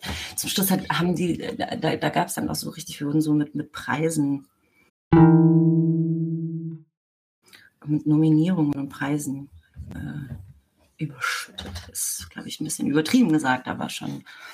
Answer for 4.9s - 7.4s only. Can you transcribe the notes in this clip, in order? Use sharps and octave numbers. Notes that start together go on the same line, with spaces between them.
D#3 E3